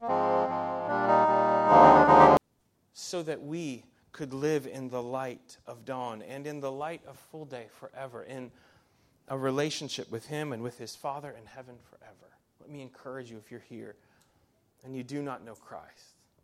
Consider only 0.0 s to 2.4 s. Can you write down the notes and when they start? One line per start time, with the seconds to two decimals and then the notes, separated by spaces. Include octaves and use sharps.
0.02 A#3
0.07 G#2 F3 G#3 C4
0.47 G#2 F3 G#3
0.87 A#2 G3 D4
1.08 D#4
1.27 A#2 G3
1.67 D#2 D3 F3 G#3 A#3
1.83 C4
1.95 D4
2.07 D#2 D3 F3 G#3 D#4
2.19 G4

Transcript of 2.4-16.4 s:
so that we could live in the light of dawn and in the light of full day forever, in a relationship with Him and with His Father in heaven forever. Let me encourage you if you're here and you do not know Christ,